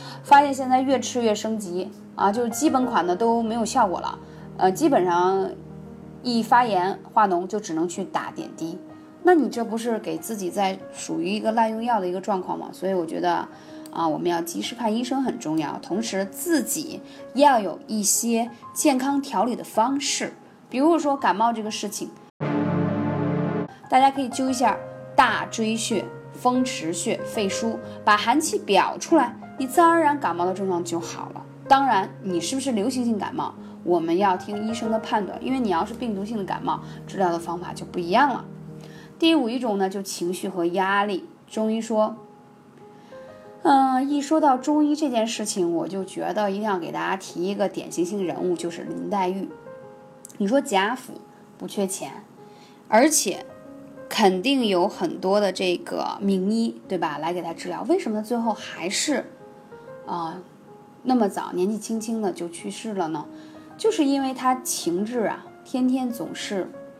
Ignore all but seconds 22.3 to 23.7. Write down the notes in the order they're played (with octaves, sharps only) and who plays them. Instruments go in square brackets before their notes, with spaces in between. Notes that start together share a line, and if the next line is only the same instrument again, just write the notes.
[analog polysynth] G#2 D3 F3 G#3 A3 D4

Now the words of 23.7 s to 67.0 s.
大家可以灸一下大椎穴、风池穴、肺腧，把寒气表出来，你自然而然感冒的症状就好了。当然，你是不是流行性感冒，我们要听医生的判断，因为你要是病毒性的感冒，治疗的方法就不一样了。第五一种呢，就情绪和压力。中医说，嗯，一说到中医这件事情，我就觉得一定要给大家提一个典型性人物，就是林黛玉。你说贾府不缺钱，而且。肯定有很多的这个名医，对吧？来给他治疗，为什么最后还是，啊，那么早年纪轻轻的就去世了呢？就是因为他情志啊，天天总是